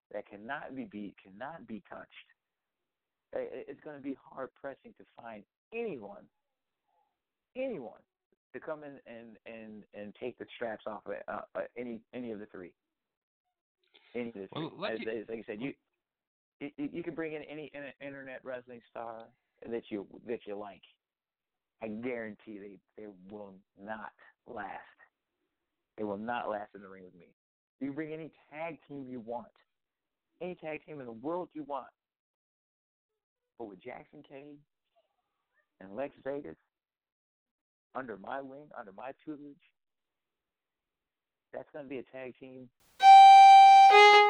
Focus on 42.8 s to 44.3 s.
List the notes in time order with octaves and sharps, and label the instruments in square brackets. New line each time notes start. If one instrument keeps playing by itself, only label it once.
[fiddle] G5
G#4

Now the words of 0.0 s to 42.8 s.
that cannot be beat, cannot be touched. It's going to be hard pressing to find anyone, anyone to come in and and and take the straps off of uh, uh, any any of the three. Any. Well, as, as, like I said, you you, you can bring in any internet wrestling star that you that you like. I guarantee they they will not last. They will not last in the ring with me. You can bring any tag team you want, any tag team in the world you want. But with Jackson Cade and Lex Vegas under my wing, under my tutelage, that's going to be a tag team